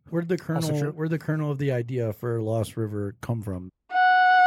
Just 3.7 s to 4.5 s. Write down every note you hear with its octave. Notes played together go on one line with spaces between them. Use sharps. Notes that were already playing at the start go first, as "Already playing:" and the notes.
F#5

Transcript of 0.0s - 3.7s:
Where did the kernel? Where did the kernel of the idea for Lost River come from?